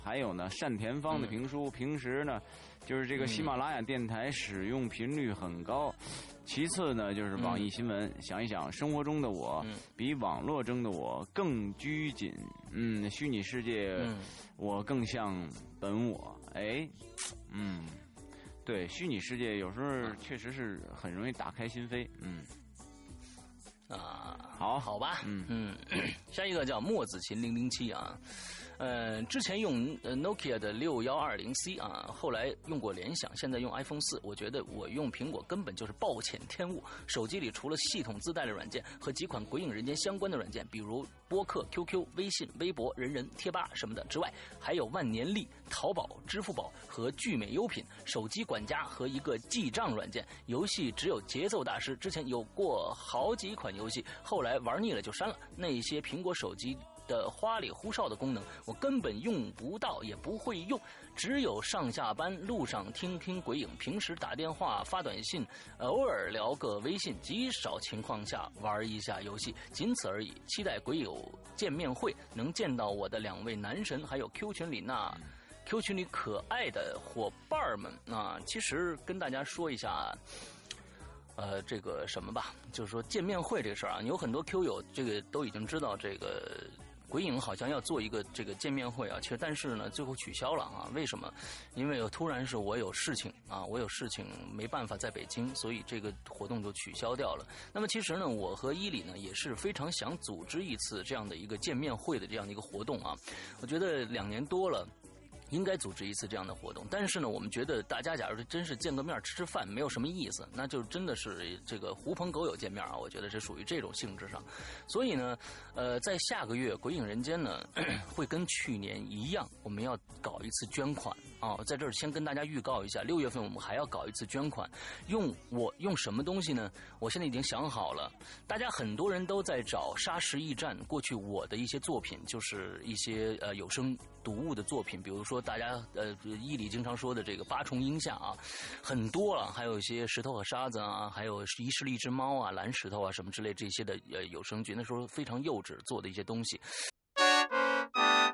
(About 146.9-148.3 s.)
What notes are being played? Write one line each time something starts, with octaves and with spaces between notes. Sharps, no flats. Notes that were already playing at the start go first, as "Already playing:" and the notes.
D4 F#4 C#5
A#3 C#4 B4 C5
A3 B3 D4 G4 A5 D#6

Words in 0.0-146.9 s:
还有呢，单田芳的评书，平时呢就是这个喜马拉雅电台使用频率很高。其次呢就是网易新闻，想一想，生活中的我比网络中的我更拘谨，嗯，虚拟世界我更像本我，哎，嗯，对，虚拟世界有时候确实是很容易打开心扉，嗯。啊，好好吧，嗯嗯，下一个叫墨子琴零零七啊。呃，之前用呃 Nokia 的六幺二零 C 啊，后来用过联想，现在用 iPhone 四。我觉得我用苹果根本就是暴殄天物。手机里除了系统自带的软件和几款鬼影人间相关的软件，比如播客、QQ、微信、微博、人人、贴吧什么的之外，还有万年历、淘宝、支付宝和聚美优品、手机管家和一个记账软件。游戏只有节奏大师，之前有过好几款游戏，后来玩腻了就删了。那些苹果手机。的花里胡哨的功能，我根本用不到，也不会用。只有上下班路上听听鬼影，平时打电话发短信，偶尔聊个微信，极少情况下玩一下游戏，仅此而已。期待鬼友 见面会能见到我的两位男神，还有 Q 群里那 Q 群里可爱的伙伴们啊！其实跟大家说一下。呃，这个什么吧，就是说见面会这个事儿啊，有很多 Q 友这个都已经知道，这个 鬼影好像要做一个这个见面会啊，其实但是呢，最后取消了啊。为什么？因为突然是我有事情啊，我有事情没办法在北京，所以这个活动就取消掉了。那么其实呢，我和伊里呢也是非常想组织一次这样的一个见面会的这样的一个活动啊。我觉得两年多了。应该组织一次这样的活动，但是呢，我们觉得大家假如真是见个面吃吃饭，没有什么意思，那就真的是这个狐朋狗友见面啊，我觉得是属于这种性质上。所以呢，呃，在下个月《鬼影人间》呢，会跟去年一样，我们要搞一次捐款啊，在这儿先跟大家预告一下，六月份我们还要搞一次捐款，用我用什么东西呢？我现在已经想好了，大家很多人都在找《沙石驿站》过去我的一些作品，就是一些呃有声读物的作品，比如说。大家呃，伊里经常说的这个八重音下啊，很多了，还有一些石头和沙子啊，还有遗失了一只猫啊，蓝石头啊什么之类这些的呃有声剧，那时候非常幼稚做的一些东西，